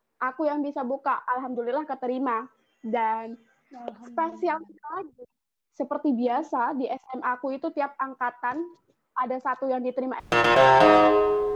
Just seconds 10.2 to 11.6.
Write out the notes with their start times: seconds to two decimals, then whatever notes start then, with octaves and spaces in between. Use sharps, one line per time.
10.32 A#2
10.44 A#2
10.56 C3
10.80 G#2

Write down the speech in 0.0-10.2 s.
aku yang bisa buka. Alhamdulillah keterima. Dan spesial lagi seperti biasa di SMA aku itu tiap angkatan ada satu yang diterima